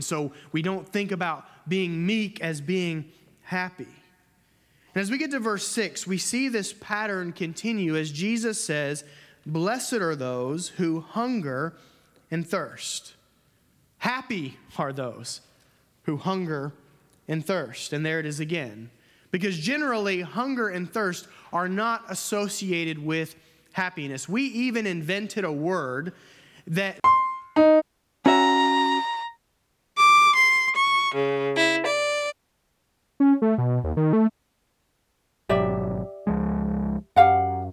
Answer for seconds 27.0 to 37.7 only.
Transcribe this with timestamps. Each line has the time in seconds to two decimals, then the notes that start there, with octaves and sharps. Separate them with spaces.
27.04 C6
27.56 D#4
28.26 C#4 F#4 E5 A#5
29.97 D6
30.35 C6
30.75 C#6
31.14 C#3
31.56 E4
31.86 D5
33.20 C#4
33.42 A3
33.58 B2
33.84 D#2
33.97 D#3
34.13 A3
35.49 G#1 B2 F#3 G4 D5 E5
36.27 C#2 F3 G#3
37.16 F#2 G4 F5 F#5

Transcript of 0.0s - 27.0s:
so we don't think about being meek as being happy. And as we get to verse 6, we see this pattern continue as Jesus says Blessed are those who hunger and thirst. Happy are those who hunger and thirst. And there it is again. Because generally, hunger and thirst are not associated with happiness. We even invented a word that